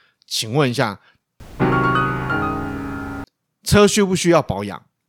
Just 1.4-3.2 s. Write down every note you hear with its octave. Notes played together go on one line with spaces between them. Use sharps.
C2 C3 D#3 F#3
C#6 F6
C#6 F6
D#6 F#6
F#2 D#3 G#3 F6
D#6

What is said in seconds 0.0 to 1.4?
请问一下，